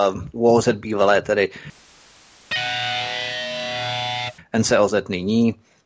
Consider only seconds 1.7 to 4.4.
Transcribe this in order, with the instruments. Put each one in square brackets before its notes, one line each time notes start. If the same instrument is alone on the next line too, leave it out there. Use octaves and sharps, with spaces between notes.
[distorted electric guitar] D#5 F#5